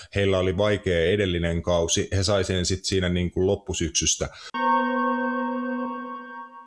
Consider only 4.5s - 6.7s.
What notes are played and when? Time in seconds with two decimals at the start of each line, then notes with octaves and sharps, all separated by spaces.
4.54 B3 C5 A#5 C#6 G6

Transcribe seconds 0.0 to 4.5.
Heillä oli vaikea edellinen kausi. He sai sen sitten siinä niin kuin loppusyksystä